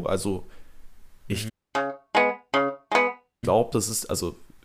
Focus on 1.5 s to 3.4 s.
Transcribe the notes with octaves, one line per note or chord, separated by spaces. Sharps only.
C#3
G#3 B3
C#3
G#3 B3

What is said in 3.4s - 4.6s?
glaube, das ist also